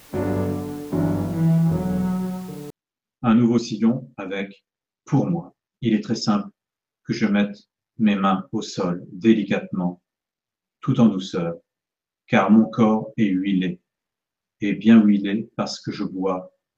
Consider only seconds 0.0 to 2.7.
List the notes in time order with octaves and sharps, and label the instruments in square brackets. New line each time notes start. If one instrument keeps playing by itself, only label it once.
[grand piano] G1 G2 F#3 B3 D4 [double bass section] D3
[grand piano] G1 G2 F#3 B3 D4 [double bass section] E3
[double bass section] E3
[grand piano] E1 E2 D3 [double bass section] F#3
[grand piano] D3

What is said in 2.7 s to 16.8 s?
un nouveau sillon avec, pour moi, il est très simple, que je mette mes mains au sol délicatement, tout en douceur, car mon corps est huilé, et bien huilé parce que je bois